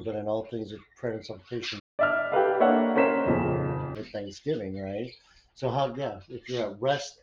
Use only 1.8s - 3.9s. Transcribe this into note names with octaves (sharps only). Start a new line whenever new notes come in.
D5 E5 F6
G4 A4 B4 F5
A#3 D4 C#5 E5 F#5
C#4 A#4 C5 B6 E7
D#1 F2 C#3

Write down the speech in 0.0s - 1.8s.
but in all things with prayer and supplication